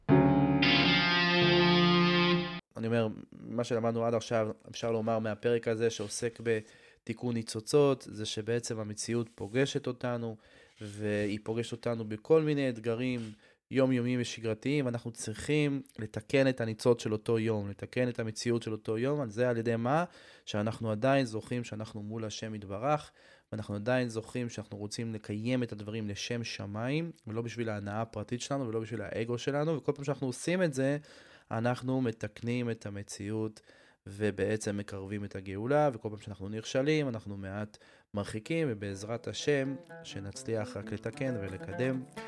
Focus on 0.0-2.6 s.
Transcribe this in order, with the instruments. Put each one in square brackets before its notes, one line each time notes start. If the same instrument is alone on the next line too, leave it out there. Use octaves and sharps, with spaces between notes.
[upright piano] D2 C#3 F#3
[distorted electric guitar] B3 F4
F3
[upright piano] D2